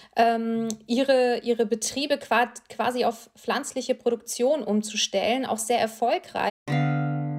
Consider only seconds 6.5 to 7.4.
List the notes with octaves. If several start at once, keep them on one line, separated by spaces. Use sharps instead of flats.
D3 B3 F5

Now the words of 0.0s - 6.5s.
ähm, ihre, ihre Betriebe quasi auf pflanzliche Produktion umzustellen. Auch sehr erfolgreich.